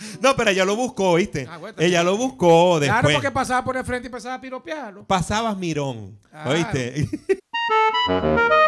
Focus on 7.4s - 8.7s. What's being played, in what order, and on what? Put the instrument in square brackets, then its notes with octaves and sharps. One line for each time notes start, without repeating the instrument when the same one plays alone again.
[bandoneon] A#5
A4
B5
F#2
D#2
A#4
D#5